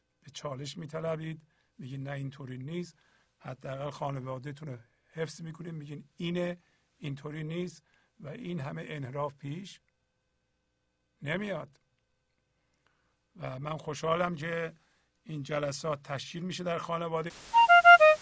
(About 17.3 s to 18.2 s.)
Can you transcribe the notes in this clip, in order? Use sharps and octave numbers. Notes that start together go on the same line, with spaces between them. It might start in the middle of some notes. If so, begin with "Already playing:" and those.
A#5
F5
F5
D#5